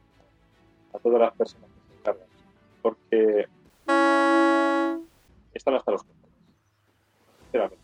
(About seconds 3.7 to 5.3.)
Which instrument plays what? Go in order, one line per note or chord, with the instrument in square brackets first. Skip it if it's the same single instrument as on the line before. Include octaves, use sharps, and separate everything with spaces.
[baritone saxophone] C#4 [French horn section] E4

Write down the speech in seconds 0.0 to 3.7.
a todas las personas que se encargan, porque